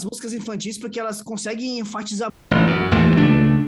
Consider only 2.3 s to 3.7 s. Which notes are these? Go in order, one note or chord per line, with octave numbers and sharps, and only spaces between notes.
A1
F#2
D#2 A2 E3 F3
C#2 A3 D4